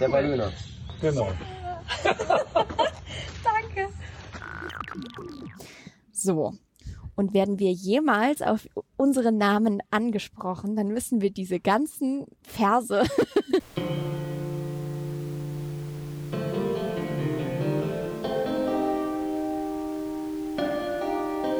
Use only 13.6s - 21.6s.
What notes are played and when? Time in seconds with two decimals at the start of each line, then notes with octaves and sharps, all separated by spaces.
13.77 D3 F3
16.33 F3 A3
16.54 G3 A#3
16.75 F3 A3
16.97 D3 F3
17.18 C3 D#3
17.39 D3 F3
17.61 D#3 G3
17.82 F3 A3
18.24 A3 C4
18.46 C4 D#4
18.67 D#4 G4
20.58 D4 F4
21.01 D#4 G4
21.44 C4 D#4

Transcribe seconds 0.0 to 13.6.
der Ballöner. Genau. Danke. So. Und werden wir jemals auf unsere Namen angesprochen, dann müssen wir diese ganzen Verse